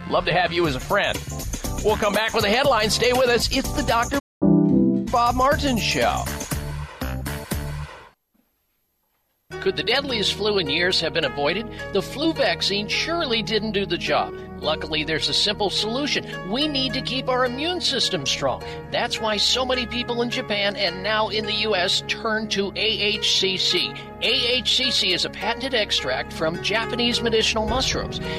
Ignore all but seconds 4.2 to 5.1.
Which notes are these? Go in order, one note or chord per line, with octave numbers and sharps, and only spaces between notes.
E3 G3 D4
C3 G3 B3 E4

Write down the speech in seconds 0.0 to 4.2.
Love to have you as a friend. We'll come back with a headline. Stay with us. It's the Dr.